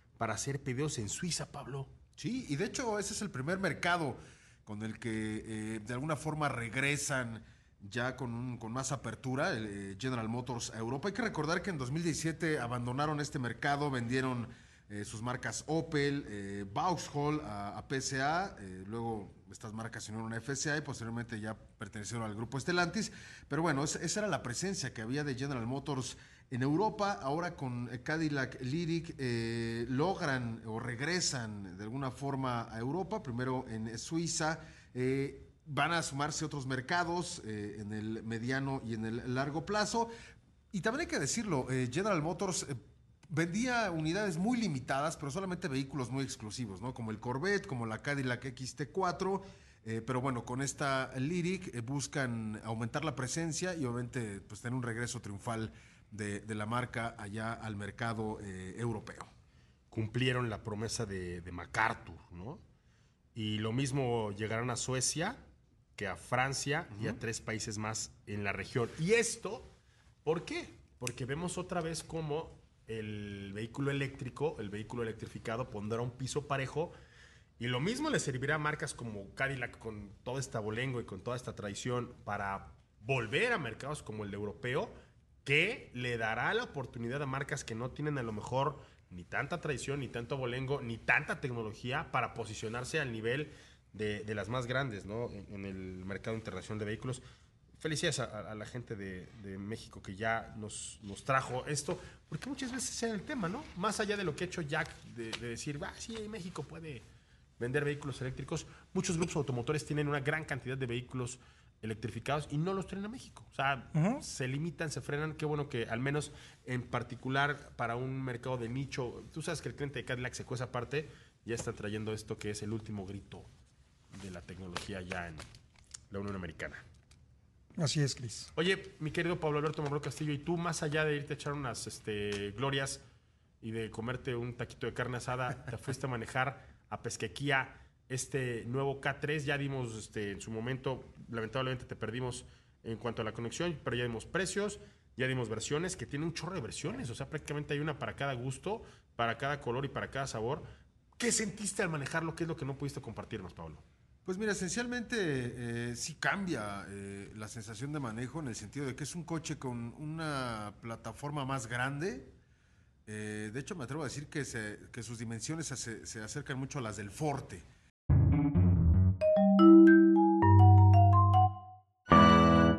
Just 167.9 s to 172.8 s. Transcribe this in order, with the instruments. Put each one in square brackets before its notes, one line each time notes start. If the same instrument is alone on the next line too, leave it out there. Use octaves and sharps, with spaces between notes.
[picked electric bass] F2 A2 C#3
D#3 C#4 D4
F#2 F3
D#1 E2
F#2
[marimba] D#5
G3
E4
G6
G#5
G2
F#5
A#5
F5
C6
F#5
[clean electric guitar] E2 [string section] G#2 E4 F#6 [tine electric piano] D6